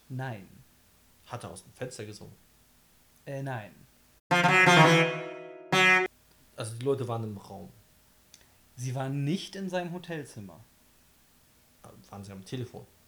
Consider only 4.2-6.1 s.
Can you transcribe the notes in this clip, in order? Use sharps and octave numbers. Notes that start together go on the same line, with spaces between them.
F3
F3
F#3
F3
D#3
E3
F#3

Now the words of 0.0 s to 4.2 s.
Nein. Hat er aus dem Fenster gesungen? Äh, nein.